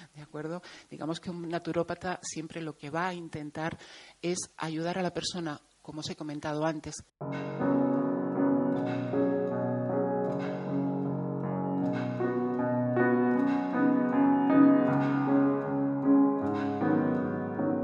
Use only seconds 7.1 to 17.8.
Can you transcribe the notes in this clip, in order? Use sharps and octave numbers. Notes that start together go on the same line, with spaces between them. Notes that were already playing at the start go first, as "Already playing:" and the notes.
F#1
F#2 F#3 B3
F#1
F#2 F#3 B3
B2
F#3 C#4 G#4
B2
F#3 C#4 G#4
F#1
F#2 C#3
F#1
F#2 C#3
B2
B3 F#4
B2
B3 F#4
F#2
C#3 B3 D#4
F#2
C#3 B3 D#4
C#2
C#3 G#3 C#4
C#2
C#3 G#3 C#4
G#2
D#3 F#3 B3
G#2
D#3 F#3 B3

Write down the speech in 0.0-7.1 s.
¿De acuerdo? Digamos que un naturópata siempre lo que va a intentar es ayudar a la persona, como os he comentado antes,